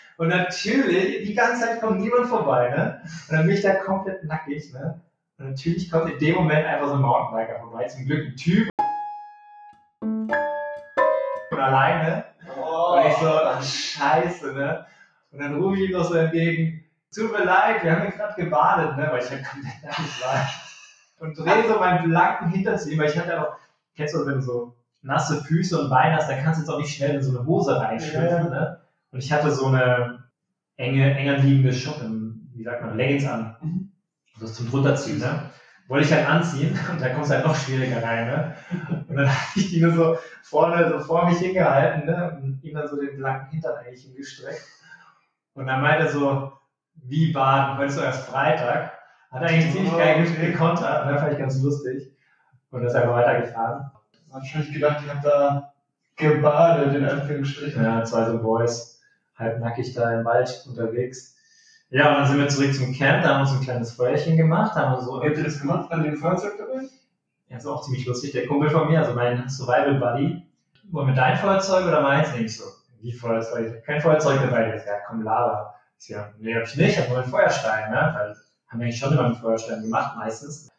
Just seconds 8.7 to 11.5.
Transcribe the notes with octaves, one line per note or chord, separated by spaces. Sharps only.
G#5
A3
D5 A5 G#6
C5 C#5 D#5 B5 C6 A6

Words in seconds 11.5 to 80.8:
und alleine. Oh. Und ich so, ach, scheiße, ne? Und dann rufe ich ihm noch so entgegen, tut mir leid, wir haben hier gerade gebadet, ne? Weil ich halt komplett nackig war. Und drehe so meinen blanken Hintern zu ihm, weil ich hatte auch, kennst du, wenn du so nasse Füße und Beine hast, dann kannst du jetzt auch nicht schnell in so eine Hose reinschlüpfen, ja. ne? Und ich hatte so eine enge, enger liegende Schuppe, wie sagt man, Leggings an. Mhm. Das zum drunterziehen, ne? Wollte ich halt anziehen und da kommst du halt noch schwieriger rein, ne? Und dann hatte ich die nur so vorne, so vor mich hingehalten, ne? Und ihm dann so den blanken Hintern eigentlich hingestreckt. Und dann meinte er so, wie baden, heute ist doch erst Freitag. Hat eigentlich ziemlich geil gekontert, und dann fand ich ganz lustig. Und ist einfach weitergefahren. Wahrscheinlich gedacht, ich habe da gebadet, in Anführungsstrichen. Ja, zwei so Boys, halbnackig da im Wald unterwegs. Ja, und dann sind wir zurück zum Camp, da haben wir uns ein kleines Feuerchen gemacht. Haben wir so habt ihr das gemacht? An dem Feuerzeug dabei? Ja, ist auch ziemlich lustig. Der Kumpel von mir, also mein Survival Buddy, wollen wir dein Feuerzeug oder meins? Nee, ich so, wie Feuerzeug? Kein Feuerzeug dabei. Der ist, ja, komm, Lava. Ich so, ja, nee, hab ich nicht, ich hab nur einen Feuerstein, ne? Weil haben wir eigentlich schon immer einen Feuerstein gemacht, meistens.